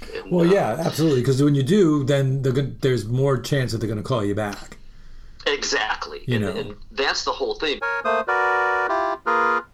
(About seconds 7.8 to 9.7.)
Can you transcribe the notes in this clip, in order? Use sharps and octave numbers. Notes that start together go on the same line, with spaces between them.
A#4 C#5 G#5
A3 A#3 C5 D#6
F#4 A#4 B4 D5
E4 F4 G4
A#3 F4 G#4 A#4 B4